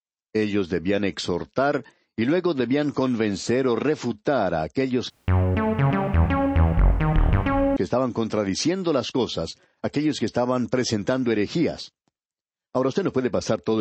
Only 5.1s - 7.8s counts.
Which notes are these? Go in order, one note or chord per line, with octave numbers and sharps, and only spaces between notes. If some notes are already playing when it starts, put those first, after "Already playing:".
F#2
A3
C#3
G3
E2
C#4
E2
F#1
D#3
D#1
G2
C#4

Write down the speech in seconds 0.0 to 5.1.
Ellos debían exhortar y luego debían convencer o refutar a aquellos